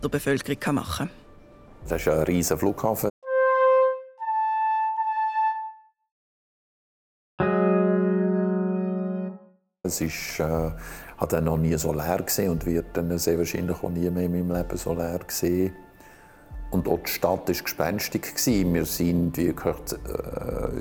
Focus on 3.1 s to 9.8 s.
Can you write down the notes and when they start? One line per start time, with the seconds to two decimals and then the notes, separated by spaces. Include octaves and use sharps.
3.25 C5
4.21 A5
4.97 A5
7.40 F#3 G#3 D#5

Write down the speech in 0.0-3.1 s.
der Bevölkerung machen kann. Das ist ein riesiger Flughafen.